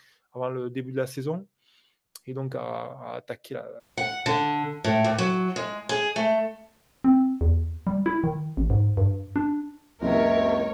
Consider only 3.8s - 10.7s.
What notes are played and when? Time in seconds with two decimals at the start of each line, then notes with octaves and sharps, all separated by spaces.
3.98 F#5
4.26 D3
4.84 A2
5.04 D#2
5.18 F#3
5.56 G#3
5.89 G#4
6.16 A3
7.04 C4
7.41 E2
7.87 G3
8.06 E4
8.24 D#3
8.57 A1
8.70 G#2
8.97 G2
9.36 D4
10.01 F#1 C#2 C3 E3 A#4 C#5 E5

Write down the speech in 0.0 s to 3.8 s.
avant le début de la saison, et donc à, attaquer